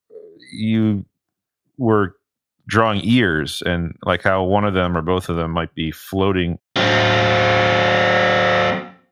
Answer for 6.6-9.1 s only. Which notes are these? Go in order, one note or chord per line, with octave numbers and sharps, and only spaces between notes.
F#3 C4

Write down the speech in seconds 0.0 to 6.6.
you were drawing ears and like how one of them or both of them might be floating